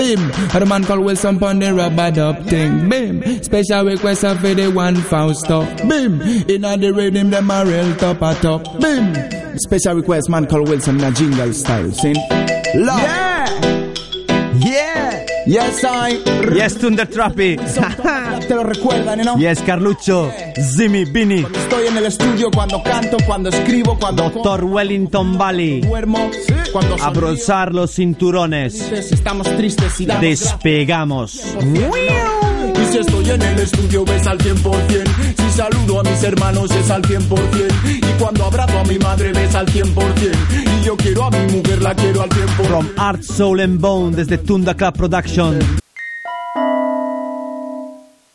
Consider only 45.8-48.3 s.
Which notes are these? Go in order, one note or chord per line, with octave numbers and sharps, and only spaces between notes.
A#6 C7
F5 B5
C4 D4 D#5 E5 B5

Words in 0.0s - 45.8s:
Bim A man called Wilson pon the rubber dub thing Bim Special request of the one Fausto Bim Inna the rhythm them a real top a top Bim Special request man called Wilson in a jingle style Sin Love Yeah Yeah Yes I Yes, Thunder Trappy. Te lo recuerdan, ¿no? Yes, Carlucho. Zimmy, Bini. Estoy en el estudio cuando canto, cuando escribo, cuando Doctor Wellington Valley. duermo, cuando Abrazar los cinturones. estamos tristes y damos Despegamos. Si estoy en el estudio ves al 100% Si saludo a mis hermanos es al 100% Y cuando abrazo a mi madre ves al 100% Y yo quiero a mi mujer, la quiero al 100% From Art, Soul and Bone, desde Tunda Club Production,